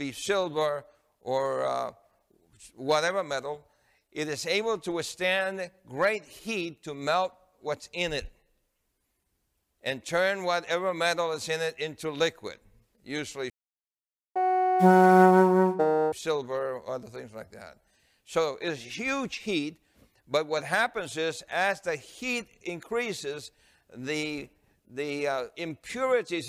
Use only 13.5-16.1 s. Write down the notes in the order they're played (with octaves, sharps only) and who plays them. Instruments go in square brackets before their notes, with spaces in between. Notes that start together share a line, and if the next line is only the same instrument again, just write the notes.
[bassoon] F#4
[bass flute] F#3
[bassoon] D#3